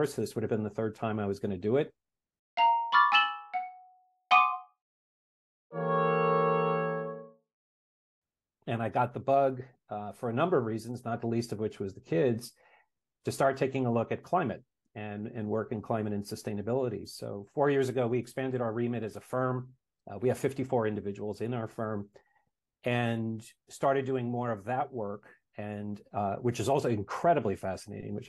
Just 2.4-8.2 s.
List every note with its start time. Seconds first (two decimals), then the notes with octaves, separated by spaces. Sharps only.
2.57 F5 A#5
2.92 B5 C#6 D6 F6 A6
3.12 G#5 E6 A6 E7 F#7 G7
3.54 F#5
4.31 F#5 G#5 C6 D6 D#6 D#7
5.74 E3 A#3 G4 A4 A#4 C#5